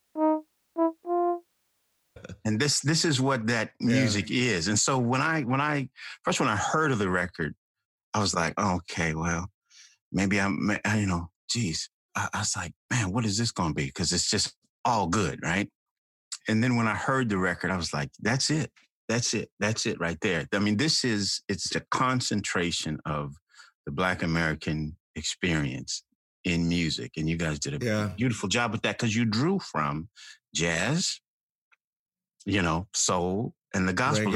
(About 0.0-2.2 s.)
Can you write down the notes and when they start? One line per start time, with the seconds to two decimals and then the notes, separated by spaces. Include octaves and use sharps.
0.18 D#4
0.77 E4
1.07 F4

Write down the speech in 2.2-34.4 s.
and this this is what that music yeah. is. And so when I when I first when I heard of the record, I was like, oh, okay, well, maybe I'm you know, geez. I, I was like, man, what is this going to be? Because it's just all good, right? And then when I heard the record, I was like, that's it. That's it. That's it right there. I mean, this is, it's the concentration of the Black American experience in music. And you guys did a yeah. beautiful job with that because you drew from jazz, you know, soul, and the gospel reggae.